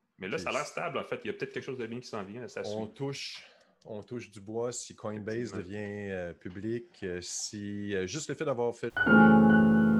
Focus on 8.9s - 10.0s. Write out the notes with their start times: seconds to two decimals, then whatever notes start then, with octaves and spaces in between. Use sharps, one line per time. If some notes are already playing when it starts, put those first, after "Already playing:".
8.97 F#6
9.06 F#2 C#3 E3 A3 C4 F6
9.50 F#6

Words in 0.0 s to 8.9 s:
Mais là, ça a l'air stable, en fait. Il y a peut-être quelque chose de bien qui s'en vient. on, touche, on touche du bois si Coinbase devient euh, public, si juste le fait d'avoir fait